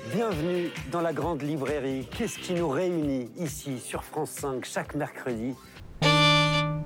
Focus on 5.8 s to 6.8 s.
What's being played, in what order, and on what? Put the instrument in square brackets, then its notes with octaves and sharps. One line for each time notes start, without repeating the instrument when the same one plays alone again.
[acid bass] D#3 [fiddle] D4 D5